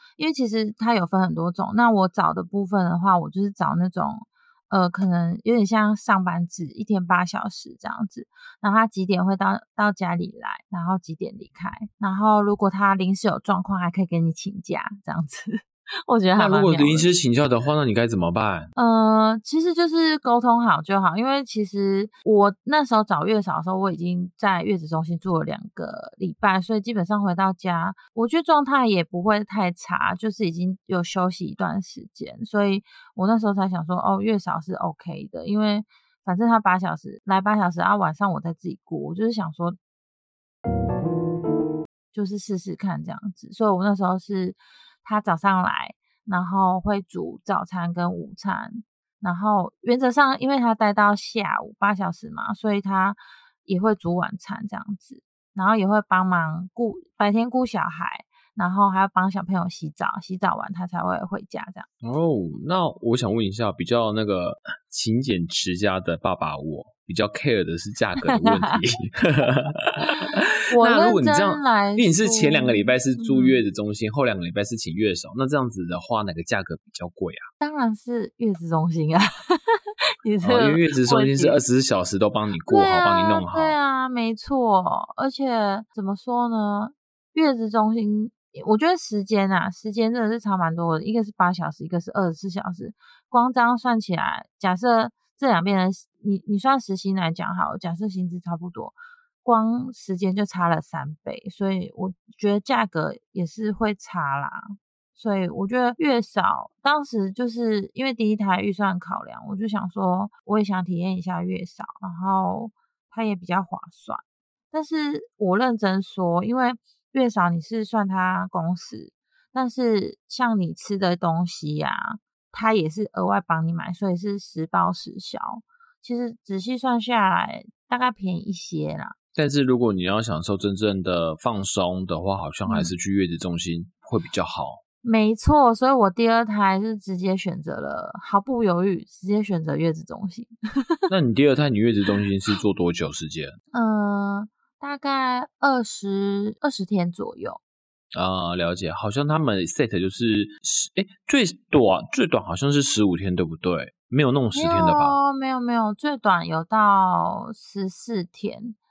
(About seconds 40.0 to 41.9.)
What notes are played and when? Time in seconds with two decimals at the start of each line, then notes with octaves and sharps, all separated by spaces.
40.64 D#2 A2 F#3 B3 A#4 F5
40.88 B2 F#3 B3 C#5 D5 A5
41.02 D#3 E3 F4
41.44 D#3 A#3 D#4 E4 A4
41.60 D#3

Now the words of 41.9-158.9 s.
就是试试看这样子。所以我那时候是他早上来。然后会煮早餐跟午餐，然后原则上，因为他待到下午八小时嘛，所以他也会煮晚餐这样子，然后也会帮忙顾白天顾小孩，然后还要帮小朋友洗澡，洗澡完他才会回家这样。哦，那我想问一下，比较那个勤俭持家的爸爸我。比较 care 的是价格的问题。那如果你这样，因为你是前两个礼拜是住月子中心，后两个礼拜是请月嫂，那这样子的话，哪个价格比较贵啊？当然是月子中心啊！因为月子中心是二十四小时都帮你过好，帮你弄好。对啊，没错。而且怎么说呢？月子中心，我觉得时间啊，时间真的是差蛮多的。一个是八小时，一个是二十四小时。光这样算起来，假设。这两边的你你算时薪来讲好，假设薪资差不多，光时间就差了三倍，所以我觉得价格也是会差啦。所以我觉得月嫂当时就是因为第一台预算考量，我就想说我也想体验一下月嫂，然后它也比较划算。但是我认真说，因为月嫂你是算它工时，但是像你吃的东西呀。他也是额外帮你买，所以是实报实销。其实仔细算下来，大概便宜一些啦。但是如果你要享受真正的放松的话，好像还是去月子中心会比较好。没错，所以我第二胎是直接选择了，毫不犹豫，直接选择月子中心。那你第二胎，你月子中心是做多久时间？嗯，大概二十二十天左右。啊，了解，好像他们 set 就是十，哎，最短最短好像是十五天，对不对？没有弄十天的吧？没有没有，最短有到十四天，